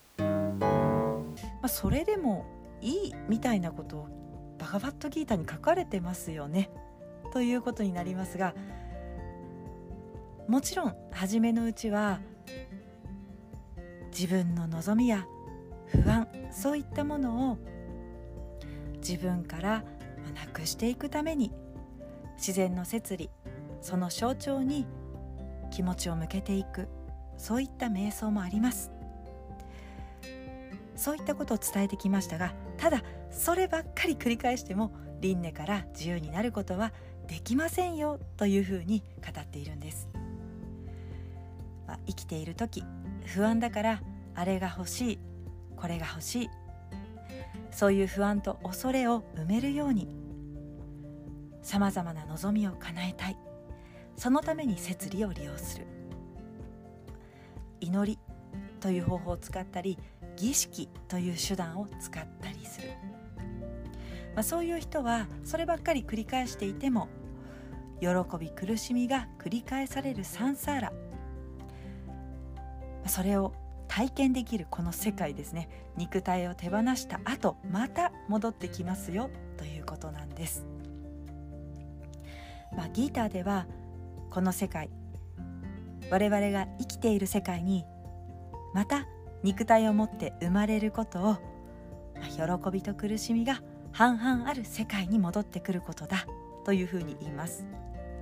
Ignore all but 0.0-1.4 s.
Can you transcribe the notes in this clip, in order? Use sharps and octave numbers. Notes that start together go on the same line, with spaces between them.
G2 D#3
D#2 A2 D3 B4 G#5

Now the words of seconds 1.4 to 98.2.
まあ、それでもいいみたいなことをバガバットギータに書かれてますよね。ということになりますがもちろん初めのうちは自分の望みや不安そういったものを自分からなくしていくために自然の摂理その象徴に気持ちを向けていくそういった瞑想もあります。そういったことを伝えてきましたがただそればっかり繰り返しても輪廻から自由になることはできませんよというふうに語っているんです、まあ、生きている時不安だからあれが欲しいこれが欲しい。そういう不安と恐れを埋めるようにさまざまな望みを叶えたい。そのために摂理を利用する。祈りという方法を使ったり儀式という手段を使ったりする、まあ、そういう人はそればっかり繰り返していても喜び苦しみが繰り返されるサンサーラ。それを体験できるこの世界ですね。肉体を手放した後また戻ってきますよ。ということなんです、まあ、ギーターではこの世界我々が生きている世界にまた肉体を持って生まれることを喜びと苦しみが半々ある世界に戻ってくることだ。というふうに言います、